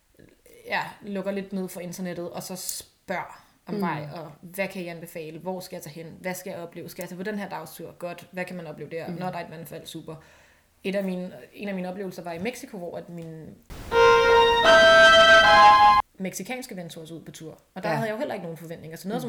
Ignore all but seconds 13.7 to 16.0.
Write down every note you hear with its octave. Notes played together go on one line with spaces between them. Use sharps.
A#4 C5
A#5
E5 G6
G#5 C6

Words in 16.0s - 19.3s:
meksikanske ven tog os ud på tur. Og der Ja. havde jeg jo heller ikke nogen forventninger til noget mm.